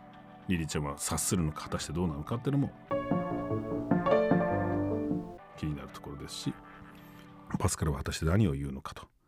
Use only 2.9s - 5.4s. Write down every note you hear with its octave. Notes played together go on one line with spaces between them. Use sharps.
A#1 C#5
F3
A#1
A2
A#1
F3
C#5
A3 D5
F3
D5
G1
G2
A3
F3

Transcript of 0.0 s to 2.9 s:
リリちゃんは察するのか果たしてどうなのかっていうのも